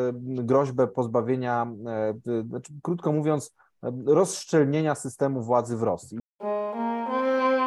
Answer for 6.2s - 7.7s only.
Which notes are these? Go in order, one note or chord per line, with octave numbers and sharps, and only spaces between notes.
G#3
A#3
C4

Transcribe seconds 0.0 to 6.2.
groźbę pozbawienia, znaczy, krótko mówiąc, rozszczelnienia systemu władzy w Rosji.